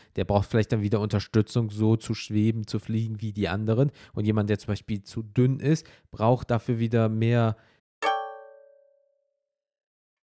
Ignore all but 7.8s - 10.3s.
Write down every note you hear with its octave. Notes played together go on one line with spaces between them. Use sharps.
A4 C#5 D5 G5